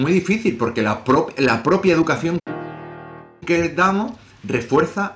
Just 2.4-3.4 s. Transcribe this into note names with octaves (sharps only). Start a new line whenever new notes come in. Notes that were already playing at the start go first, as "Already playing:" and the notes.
D#1 D#3 F4